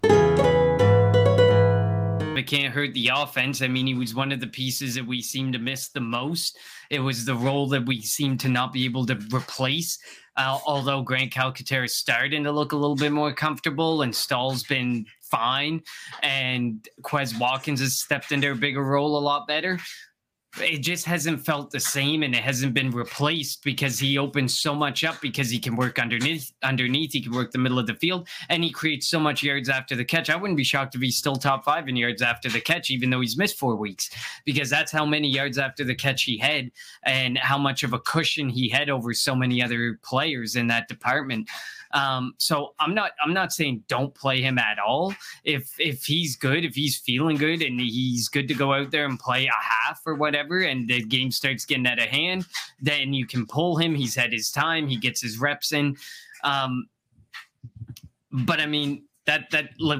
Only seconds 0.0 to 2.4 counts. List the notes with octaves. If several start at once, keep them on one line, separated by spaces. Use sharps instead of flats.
A4
E2 C#3 E3 G#4
C#5
B4
G#2 E3 B4
B4
C#5
B4
G#2 E3
D#3